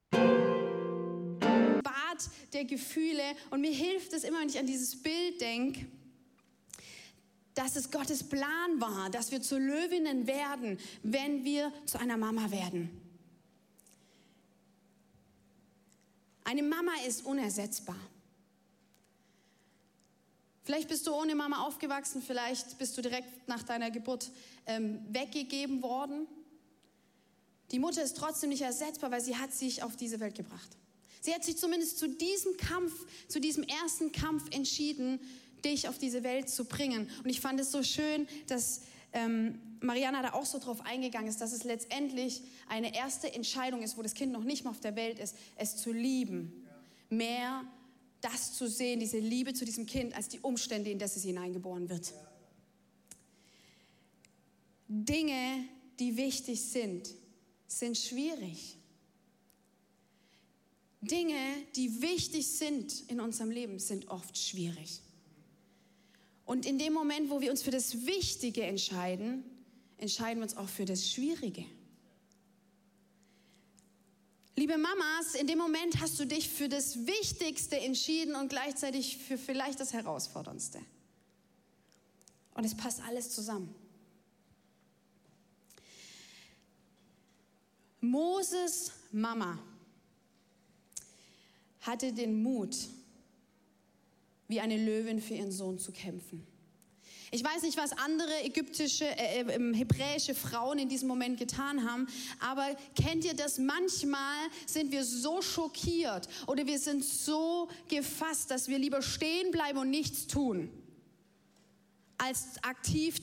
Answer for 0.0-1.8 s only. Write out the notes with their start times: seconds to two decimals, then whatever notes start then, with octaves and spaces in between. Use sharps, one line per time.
0.13 F3 A#3 G4 B4 C5
1.42 G3 G#3 A#3 C4 D4 A4